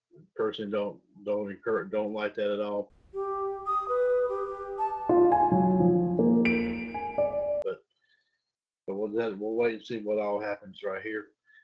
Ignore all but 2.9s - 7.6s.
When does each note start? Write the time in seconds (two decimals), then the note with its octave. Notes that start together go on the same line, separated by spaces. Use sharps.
3.14 G4
3.66 D#6
3.89 B4
4.29 G4
4.79 A5
5.09 F4
5.32 G#5
5.52 F#3
5.80 F3
6.19 A#3
6.45 D7
6.94 G#5
7.18 D5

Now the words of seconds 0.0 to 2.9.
personally don't don't encourage don't like that at all.